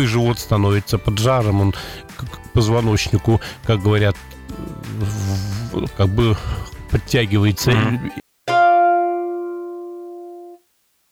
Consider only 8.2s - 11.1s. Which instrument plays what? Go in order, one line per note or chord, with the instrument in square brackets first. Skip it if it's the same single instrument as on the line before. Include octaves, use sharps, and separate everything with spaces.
[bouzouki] F4 D5 F5